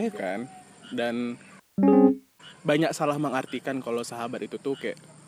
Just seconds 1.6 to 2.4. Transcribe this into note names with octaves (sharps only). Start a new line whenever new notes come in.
G3 C4 C#4 G#4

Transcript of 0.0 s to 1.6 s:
Eh kan? Dan